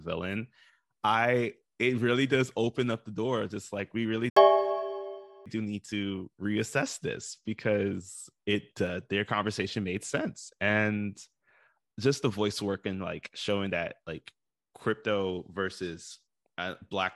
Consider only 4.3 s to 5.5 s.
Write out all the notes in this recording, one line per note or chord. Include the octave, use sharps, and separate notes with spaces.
G4 D5 E5 G#5 C#6